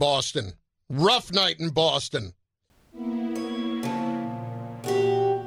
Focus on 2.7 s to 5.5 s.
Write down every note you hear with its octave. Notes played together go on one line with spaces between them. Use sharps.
A#3 B3 E4
C#5
C#3 F3
A#2
E2 F#4 G4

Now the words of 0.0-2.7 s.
Boston. Rough night in Boston.